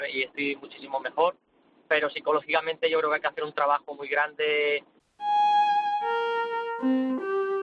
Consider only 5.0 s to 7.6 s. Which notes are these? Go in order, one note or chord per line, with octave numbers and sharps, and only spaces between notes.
G#5
A#4
C4
G4